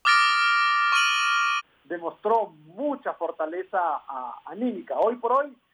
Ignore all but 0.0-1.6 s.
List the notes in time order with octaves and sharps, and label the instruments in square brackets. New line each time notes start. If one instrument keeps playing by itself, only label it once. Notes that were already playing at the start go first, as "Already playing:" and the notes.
[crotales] D6 D#6 F6 A6 A#6 D7
C#6 F6 D#7 F#7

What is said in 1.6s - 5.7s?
demostró mucha fortaleza anímica. Hoy por hoy,